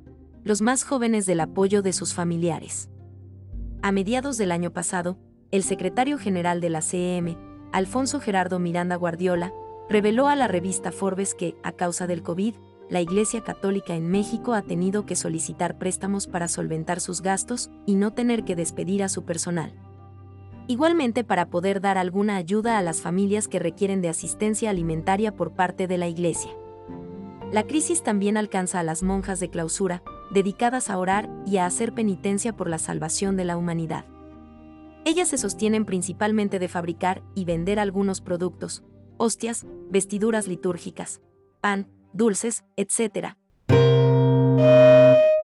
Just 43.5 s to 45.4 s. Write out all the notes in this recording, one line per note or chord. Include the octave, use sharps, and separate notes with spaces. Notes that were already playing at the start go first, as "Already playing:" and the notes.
C3 A#4
D#5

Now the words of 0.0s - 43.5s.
los más jóvenes del apoyo de sus familiares. A mediados del año pasado, el secretario general de la CEM, Alfonso Gerardo Miranda Guardiola, reveló a la revista Forbes que, a causa del COVID, la Iglesia Católica en México ha tenido que solicitar préstamos para solventar sus gastos y no tener que despedir a su personal. Igualmente para poder dar alguna ayuda a las familias que requieren de asistencia alimentaria por parte de la Iglesia. La crisis también alcanza a las monjas de clausura, dedicadas a orar y a hacer penitencia por la salvación de la humanidad. Ellas se sostienen principalmente de fabricar y vender algunos productos, hostias, vestiduras litúrgicas, pan, dulces, etc.,